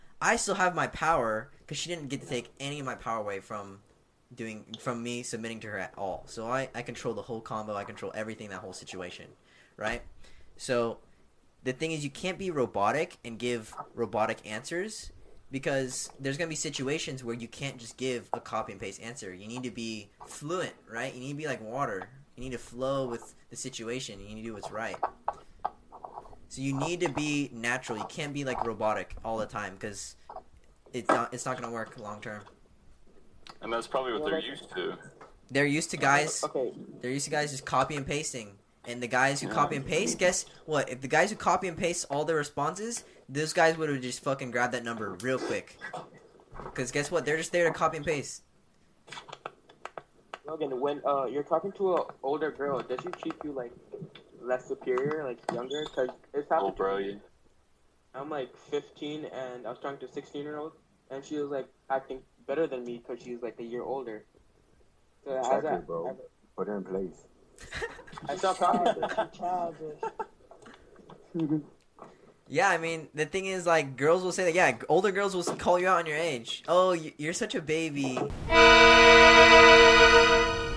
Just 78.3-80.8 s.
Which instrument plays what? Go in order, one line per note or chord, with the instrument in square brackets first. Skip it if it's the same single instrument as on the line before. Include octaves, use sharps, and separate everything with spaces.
[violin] A#3 E4 [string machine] A#4 D#6 F#6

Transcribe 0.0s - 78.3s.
I still have my power because she didn't get to take any of my power away from doing from me submitting to her at all. So I I control the whole combo. I control everything that whole situation, right? So the thing is, you can't be robotic and give robotic answers because there's gonna be situations where you can't just give a copy and paste answer. You need to be fluent, right? You need to be like water. You need to flow with the situation. You need to do what's right. So you need to be natural. You can't be like robotic all the time because it's not it's not gonna work long term. And that's probably what they're used to. They're used to guys. Okay. They're used to guys just copy and pasting. And the guys who copy and paste, guess what? If the guys who copy and paste all their responses, those guys would have just fucking grabbed that number real quick. Because guess what? They're just there to copy and paste. Logan, when uh you're talking to an older girl, does she treat you like less superior, like younger? Cause it's happened. Oh, bro, you. I'm like 15, and I was talking to a 16 year old, and she was like acting better than me because she's like a year older. So Check how's her, that? bro. Put her in place. I stopped talking to her. Childish. Yeah, I mean, the thing is, like, girls will say that, yeah, older girls will call you out on your age. Oh, you- you're such a baby.